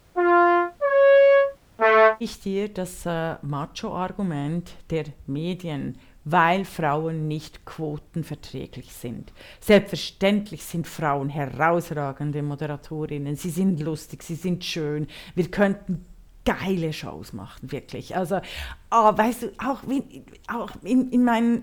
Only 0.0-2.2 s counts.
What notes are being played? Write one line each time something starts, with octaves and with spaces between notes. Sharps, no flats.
F4
C#5
A3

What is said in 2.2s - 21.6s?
ich dir das äh, Macho-Argument der Medien, weil Frauen nicht quotenverträglich sind. Selbstverständlich sind Frauen herausragende Moderatorinnen. Sie sind lustig, sie sind schön. Wir könnten geile Shows machen, wirklich. Also, ah, weißt du, auch, wie, auch in, in meinem